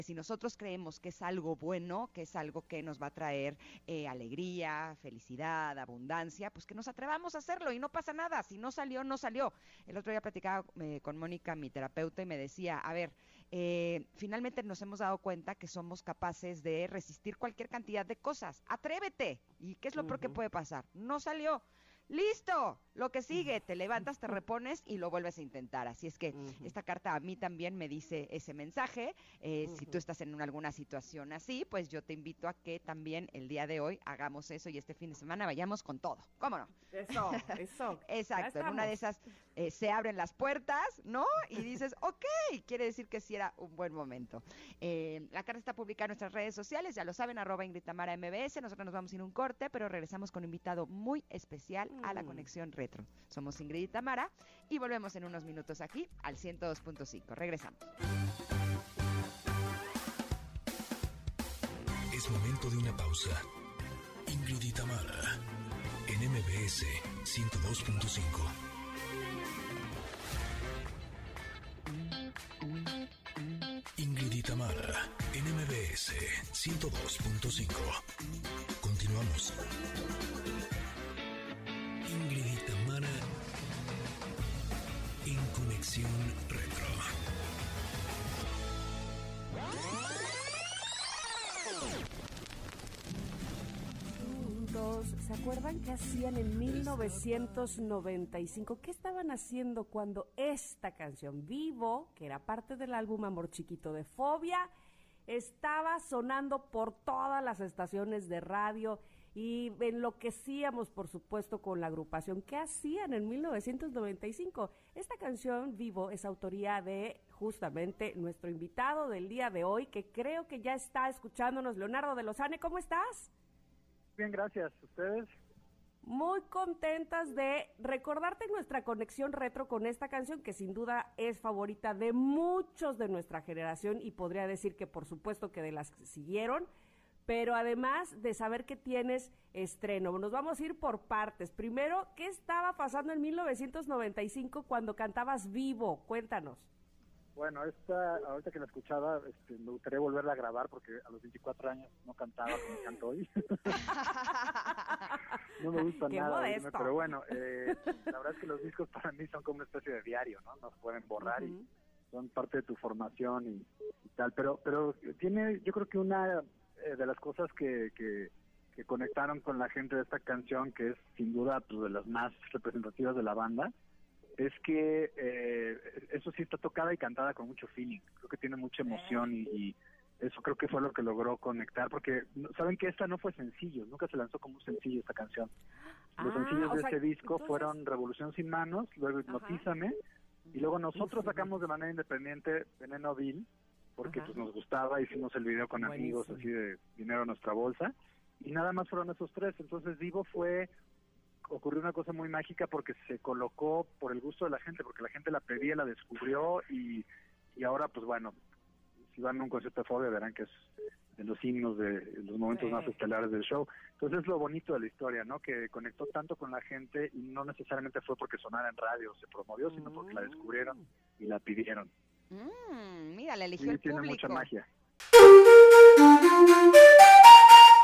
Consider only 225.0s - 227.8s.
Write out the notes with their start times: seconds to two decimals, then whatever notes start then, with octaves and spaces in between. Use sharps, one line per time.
225.13 A#4
225.19 G4
225.45 A#4
225.71 A#4
225.97 D4
226.22 F4
226.47 F4
226.73 D5
226.99 G5
227.24 A#5
227.49 A#5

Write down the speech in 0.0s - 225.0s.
si nosotros creemos que es algo bueno, que es algo que nos va a traer eh, alegría, felicidad, abundancia, pues que nos atrevamos a hacerlo y no pasa nada. Si no salió, no salió. El otro día platicaba eh, con Mónica, mi terapeuta, y me decía, a ver, finalmente nos hemos dado cuenta que somos capaces de resistir cualquier cantidad de cosas. Atrévete. ¿Y qué es lo peor que puede pasar? No salió. Listo, lo que sigue, te levantas, te repones y lo vuelves a intentar. Así es que esta carta a mí también me dice ese mensaje. Eh, si tú estás en alguna situación así, pues yo te invito a que también el día de hoy hagamos eso y este fin de semana vayamos con todo. ¿Cómo no? Eso, eso. Exacto, en una de esas eh, se abren las puertas, ¿no? Y dices, ok, quiere decir que sí era un buen momento. Eh, la carta está publicada en nuestras redes sociales, ya lo saben, arroba Ingrid Tamara MBS. Nosotros nos vamos a ir un corte, pero regresamos con un invitado muy especial a la mm. conexión retro. Somos Ingrid y Tamara y volvemos en unos minutos aquí al 102.5. Regresamos. Es momento de una pausa. Ingrid y Tamara en MBS 102.5. Ingrid y Tamara en MBS 102.5. Continuamos. Ingrid Tamara en Conexión Retro. ¿Se acuerdan qué hacían en 1995? ¿Qué estaban haciendo cuando esta canción, Vivo, que era parte del álbum Amor Chiquito de Fobia, estaba sonando por todas las estaciones de radio? Y enloquecíamos, por supuesto, con la agrupación. ¿Qué hacían en 1995? Esta canción, Vivo, es autoría de justamente nuestro invitado del día de hoy, que creo que ya está escuchándonos, Leonardo de Lozane. ¿Cómo estás? Bien, gracias. ¿Ustedes? Muy contentas de recordarte nuestra conexión retro con esta canción que sin duda es favorita de muchos de nuestra generación y podría decir que por supuesto que de las que siguieron pero además de saber que tienes estreno. Nos vamos a ir por partes. Primero, ¿qué estaba pasando en 1995 cuando cantabas vivo? Cuéntanos. Bueno, esta, ahorita que la escuchaba, este, me gustaría volverla a grabar porque a los 24 años no cantaba como canto hoy. no me gusta nada, pero bueno, eh, la verdad es que los discos para mí son como una especie de diario, ¿no? No se pueden borrar y son parte de tu formación y, tal. Pero, pero tiene, yo creo que una eh, de las cosas que, que, que conectaron con la gente de esta canción, que es sin duda pues, de las más representativas de la banda, es que eh, eso sí está tocada y cantada con mucho feeling. Creo que tiene mucha emoción y, eso creo que fue lo que logró conectar, porque saben que esta no fue sencillo, nunca se lanzó como un sencillo esta canción. Los ah, sencillos de este disco fueron Revolución sin manos, luego Hipnotízame, y luego nosotros sacamos de manera independiente Veneno Bill, porque pues nos gustaba, hicimos el video con amigos, así de dinero a nuestra bolsa, y nada más fueron esos tres. Entonces Vivo fue ocurrió una cosa muy mágica porque se colocó por el gusto de la gente, porque la gente la pedía, la descubrió y, y ahora, pues bueno, si van a un concierto de Fobia verán que es de los himnos de los momentos más estelares del show. Entonces es lo bonito de la historia, ¿no? Que conectó tanto con la gente y no necesariamente fue porque sonara en radio, se promovió, sino porque la descubrieron y la pidieron. Mm, mira, la eligió el tiene mucha magia.